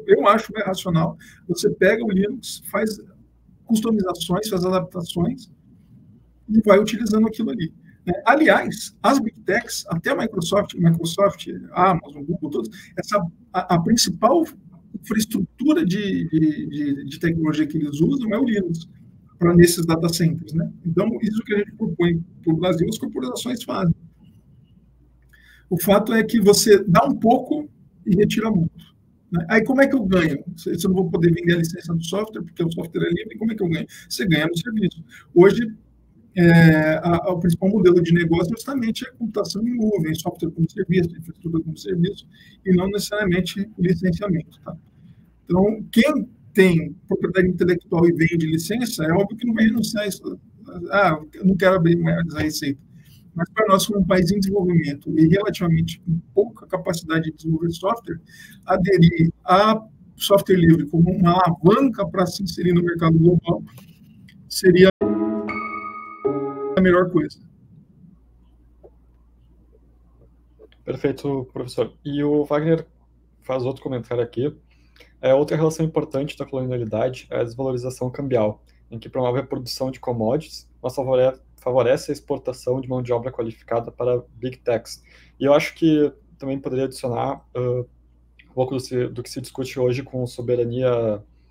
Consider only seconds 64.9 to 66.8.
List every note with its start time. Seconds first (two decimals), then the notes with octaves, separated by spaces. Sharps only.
65.01 A2 G#3 D#4 E4 G#4
65.48 D6 D#6 C#7
66.25 C#3 D4 G#4